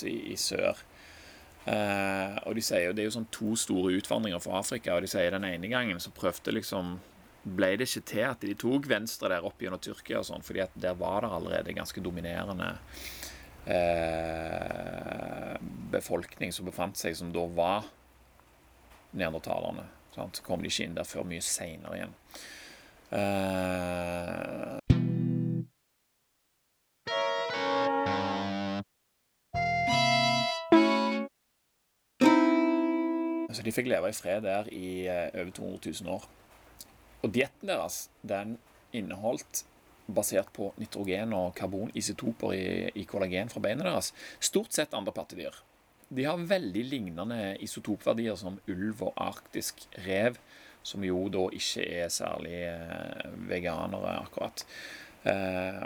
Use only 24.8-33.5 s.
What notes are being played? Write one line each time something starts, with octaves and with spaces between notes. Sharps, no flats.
B2 E3 G3 B3
A#4 C#5 E5
C#4 A#4 B4 C#5
G2
E1 F5
C3 A#3 C4 E5 B5
A3 C#4 E4 F#4 B5
C4 D#4 E4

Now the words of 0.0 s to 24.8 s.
i, i sør. Eh, og de sier jo, Det er jo sånn to store utvandringer for Afrika, og de sier den ene gangen så prøvde liksom ble det ikke til at de tok venstre der opp gjennom Tyrkia og sånn, fordi at der var det allerede ganske dominerende eh, befolkning som befant seg, som da var neandertalerne. Så kom de ikke inn der før mye seinere igjen. Eh,